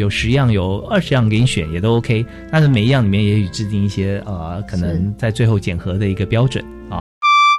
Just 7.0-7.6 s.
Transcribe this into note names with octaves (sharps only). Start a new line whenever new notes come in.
D6